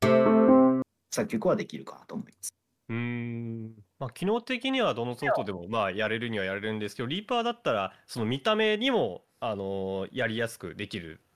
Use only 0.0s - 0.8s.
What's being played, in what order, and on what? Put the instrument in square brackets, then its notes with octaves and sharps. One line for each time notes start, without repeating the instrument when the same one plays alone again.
[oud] C3 [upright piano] A3
[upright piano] A3
C4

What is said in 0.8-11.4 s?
作曲はできるかなと思います。うん、まあ、機能的にはどのソフトでもまあやれるにはやれるんですけど、リーパーだったらその見た目にもあのやりやすくできるん